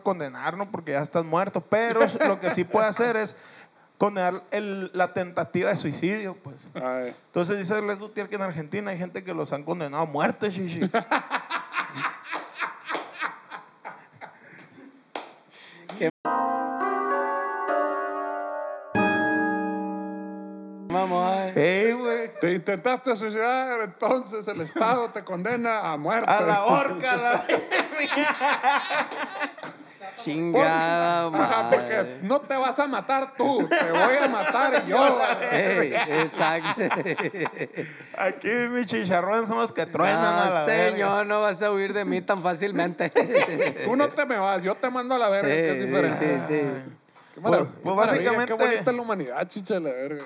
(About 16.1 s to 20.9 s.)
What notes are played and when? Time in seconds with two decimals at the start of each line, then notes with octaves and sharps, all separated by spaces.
16.25 A#3 C4 D#4 B4
16.80 F#4 G4 G5
17.10 C#5 A5
17.68 D4 C#5 D#5 F5
18.95 G3 A3 D#4 G#5 D#6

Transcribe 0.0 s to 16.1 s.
condenar, ¿no? Porque ya estás muerto. Pero lo que sí puede hacer es condenar el- la tentativa de suicidio, pues. Ay, Entonces dice Les Luthier que en Argentina hay gente que los han condenado a muerte. Qué